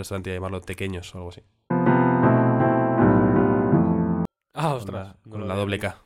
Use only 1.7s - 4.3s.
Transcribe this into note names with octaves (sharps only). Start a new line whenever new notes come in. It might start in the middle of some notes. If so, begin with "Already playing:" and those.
Already playing: C3 F3 B3
C3 F3 B3
B2 A3 C4 E4
B2 A3 C4 E4
B1 A2 G3 B3 F4
B1 A2 G3 B3 F4
F2 E3 A3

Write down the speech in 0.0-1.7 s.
restaurante y llamarlo Tequeños o algo así.